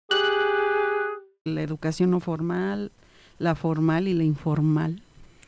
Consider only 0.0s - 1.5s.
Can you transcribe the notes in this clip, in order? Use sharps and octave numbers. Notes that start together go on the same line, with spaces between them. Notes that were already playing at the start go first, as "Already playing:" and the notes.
G4 G#4 F#6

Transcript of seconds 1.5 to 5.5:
la educación no formal, la formal y la informal.